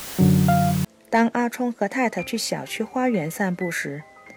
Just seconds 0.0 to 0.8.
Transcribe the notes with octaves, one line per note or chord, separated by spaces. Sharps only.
F#2 D3 F#3
F5